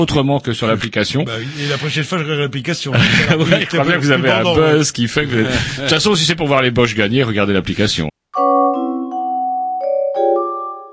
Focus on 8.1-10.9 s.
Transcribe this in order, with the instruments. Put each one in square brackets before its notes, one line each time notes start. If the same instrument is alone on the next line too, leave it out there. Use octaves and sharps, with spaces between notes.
[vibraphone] C#4 B4 C#5 F#5 C#6 D6
C4 E4
F#5
C#5 D5
F4 G4 G#4 C#5 D5 G5
D6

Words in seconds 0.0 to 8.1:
autrement que sur l'application. Bah, et la prochaine fois, je regarde l'application. Ouais, je crois bien que vous avez un buzz qui fait que... De toute façon, si c'est pour voir les Bosch gagner, regardez l'application.